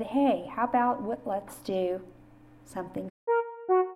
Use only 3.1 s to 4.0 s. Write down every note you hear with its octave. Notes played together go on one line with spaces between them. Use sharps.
A#4
F#4